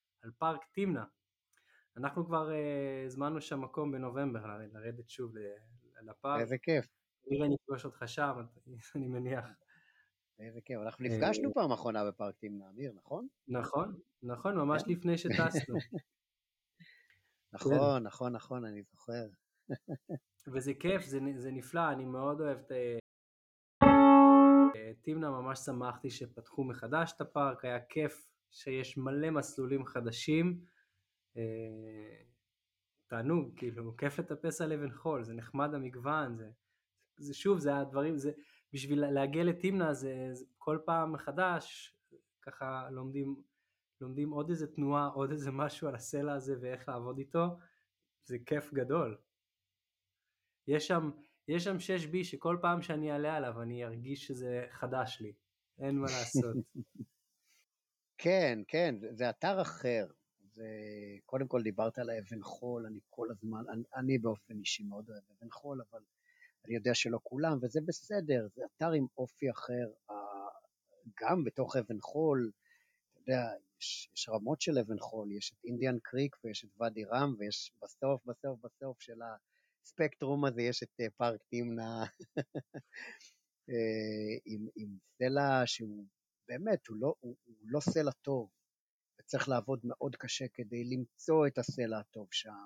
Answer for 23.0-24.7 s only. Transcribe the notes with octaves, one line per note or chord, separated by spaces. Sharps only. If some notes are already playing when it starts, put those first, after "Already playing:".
C#4 A4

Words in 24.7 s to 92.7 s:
תמנע, ממש שמחתי שפתחו מחדש את הפארק, היה כיף שיש מלא מסלולים חדשים. תענוג, כאילו, כיף לטפס על אבן חול, זה נחמד המגוון, זה, זה שוב, זה הדברים, זה, בשביל להגיע לתמנע זה, זה כל פעם מחדש, ככה לומדים, לומדים עוד איזה תנועה, עוד איזה משהו על הסלע הזה ואיך לעבוד איתו, זה כיף גדול. יש שם, יש שם 6B שכל פעם שאני אעלה עליו אני ארגיש שזה חדש לי, אין מה לעשות. כן, כן, זה אתר אחר. זה, קודם כל דיברת על האבן חול, אני כל הזמן, אני, אני באופן אישי מאוד אוהב אבן חול, אבל אני יודע שלא כולם, וזה בסדר, זה אתר עם אופי אחר. גם בתוך אבן חול, אתה יודע, יש, יש רמות של אבן חול, יש את אינדיאן קריק ויש את ואדי רם, ויש בסוף, בסוף, בסוף של הספקטרום הזה, יש את אה, פארק תמנע אה, עם, עם סלע שהוא באמת, הוא לא, הוא, הוא לא סלע טוב, וצריך לעבוד מאוד קשה כדי למצוא את הסלע הטוב שם,